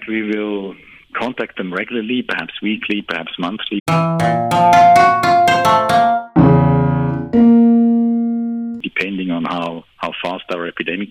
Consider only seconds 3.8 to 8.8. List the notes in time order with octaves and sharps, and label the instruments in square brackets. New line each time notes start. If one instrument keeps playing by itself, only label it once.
[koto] E3
A#2
F3
F4
F#4
F4
C5
A3
A#3
[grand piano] E2 C#3
A#3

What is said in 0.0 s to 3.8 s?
we will contact them regularly, perhaps weekly, perhaps monthly,